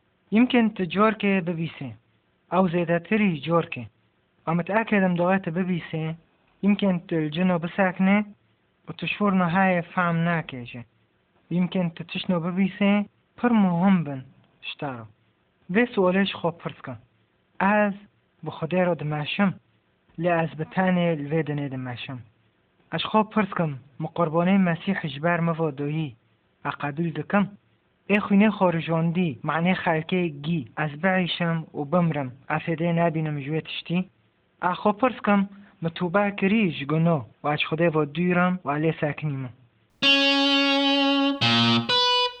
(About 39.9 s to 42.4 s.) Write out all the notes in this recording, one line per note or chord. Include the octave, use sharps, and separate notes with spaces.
C#4
A#2
B4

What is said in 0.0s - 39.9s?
يمكن تجور كي ببيسي او زيادة تري جور كي ومتأكدم دغات ببيسي يمكن تلجنو بساكنة وتشفورنو هاي فعم ناكيجي يمكن تتشنو ببيسي پر مهم بن شتارو ده سوالش خوب پرسکن از بخوده رو دماشم لی از بتانه الویدنه دماشم اش خوب پرسکم مقربانه مسیح جبر مفادویی اقابل دکم ای خوینه خارجاندی معنی خلکه گی از بعیشم و بمرم افیده نبینم جوی تشتی اخو پرس کم متوبه کریش گنو و اچ خوده و دیرم و علی سکنیم